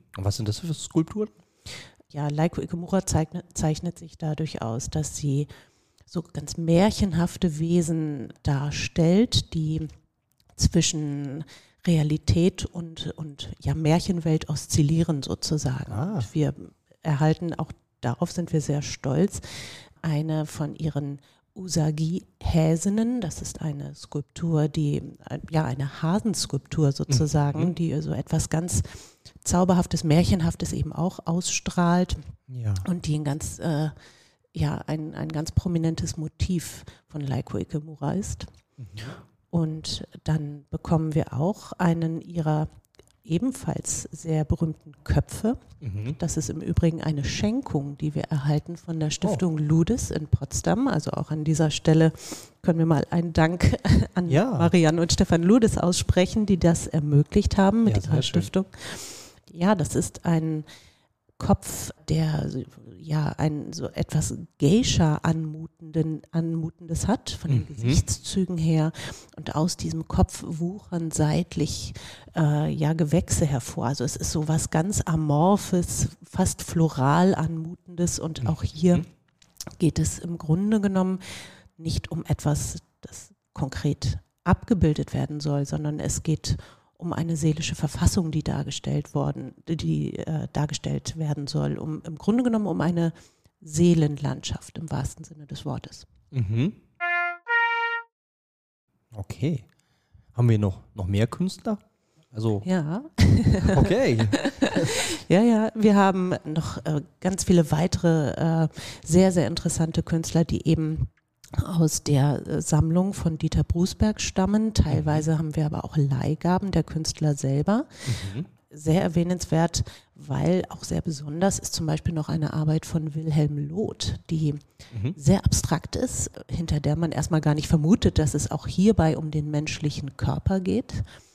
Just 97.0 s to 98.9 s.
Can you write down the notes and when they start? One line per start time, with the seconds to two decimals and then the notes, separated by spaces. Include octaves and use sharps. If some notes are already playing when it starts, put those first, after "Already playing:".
Already playing: F4
97.49 A#4